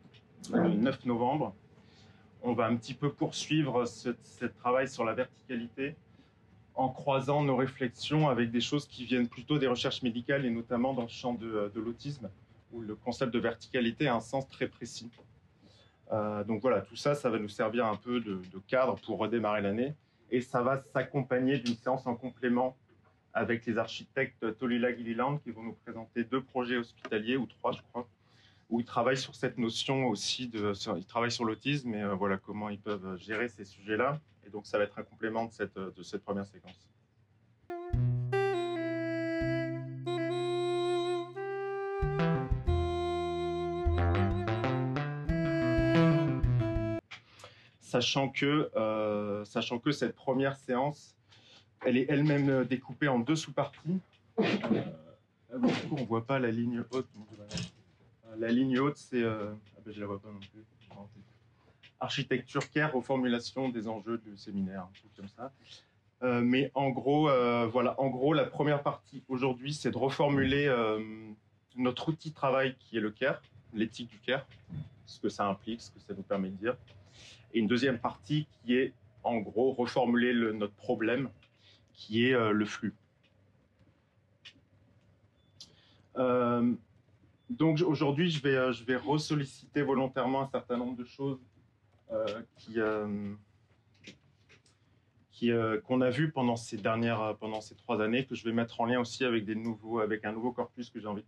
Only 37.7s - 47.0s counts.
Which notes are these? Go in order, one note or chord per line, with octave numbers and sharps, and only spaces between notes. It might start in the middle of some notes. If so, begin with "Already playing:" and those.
Already playing: F4
B2
G4
F4
E4
C3
F4
E4
F4
G4
D3
E3
C3
C3
E2 F4
E2
F2
G2
G2
A2
C3
D3
E3 E4
D3
B2
C3
E3
D3
C3
B2
A2 E4
A2